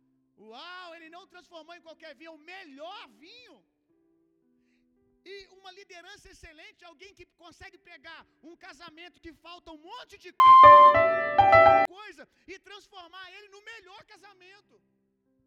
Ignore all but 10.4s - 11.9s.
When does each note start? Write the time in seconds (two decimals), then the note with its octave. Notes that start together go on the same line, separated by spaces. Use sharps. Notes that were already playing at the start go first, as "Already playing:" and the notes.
Already playing: C6
10.63 D5
10.94 E5
11.38 G5
11.52 E5
11.66 G5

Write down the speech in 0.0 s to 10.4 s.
Uau! Ele não transformou em qualquer vinho, é o melhor vinho. E uma liderança excelente, alguém que consegue pegar um casamento que falta um monte de